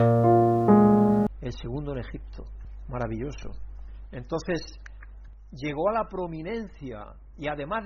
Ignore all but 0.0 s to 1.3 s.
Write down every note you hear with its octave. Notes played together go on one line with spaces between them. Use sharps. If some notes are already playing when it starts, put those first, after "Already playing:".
Already playing: A#2
F4
G#3